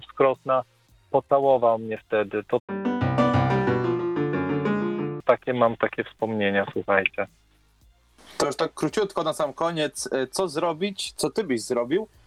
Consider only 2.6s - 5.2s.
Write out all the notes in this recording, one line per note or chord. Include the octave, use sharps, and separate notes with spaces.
G3
B3
C2
B3 D5
C2
G3
B2
F3
F3
D3
F#2
D3
G#3
F3
D3